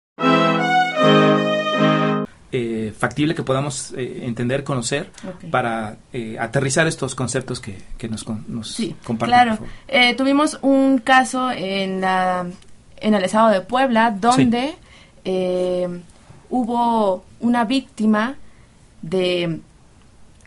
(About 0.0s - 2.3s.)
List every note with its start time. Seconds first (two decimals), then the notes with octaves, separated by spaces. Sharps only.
0.20 E3 G#3 C4 E5
0.60 F#5
0.98 D#3 G#3 C4 D#5
1.37 D#5
1.76 D#3 G#3 C4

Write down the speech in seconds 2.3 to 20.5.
eh, factible que podamos eh, entender, conocer, para eh, aterrizar estos conceptos que, que nos, nos sí, Claro, tuvimos un caso en, la, en el estado de Puebla donde hubo una víctima de